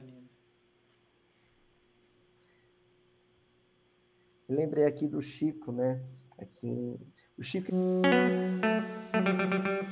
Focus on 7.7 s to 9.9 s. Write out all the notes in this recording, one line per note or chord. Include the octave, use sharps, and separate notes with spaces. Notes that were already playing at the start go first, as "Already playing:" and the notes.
Already playing: F#3
C#4
B3
A3
F#3 A3
G3
G3
G3
G3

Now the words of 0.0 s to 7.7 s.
linda. Lembrei aqui do Chico, né? Aqui, o Chico